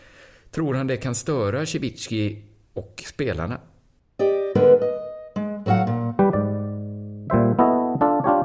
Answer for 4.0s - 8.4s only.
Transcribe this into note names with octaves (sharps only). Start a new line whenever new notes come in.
G4 D5 D#5
D3 G#3 B3 A#4 B4
D#5
G#3
A2 F#3 F#4 F5 F#5
A#2
G3 G4 B4
G#2 D5
A#2 G3 C5 E5
B3 E4 F#4 A4 D#5
D4 F4 A4
D4 F4 G4 C#5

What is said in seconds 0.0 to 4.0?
Tror han det kan störa Cibicki och spelarna?